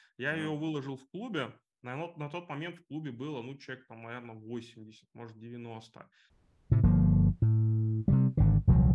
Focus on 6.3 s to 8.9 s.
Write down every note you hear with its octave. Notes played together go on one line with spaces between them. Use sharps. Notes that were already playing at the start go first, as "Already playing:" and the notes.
A2 C3
G1 F3 A#3
A2
C3 D#3 G3
G#1 D3
D#1 C2 F3 F#3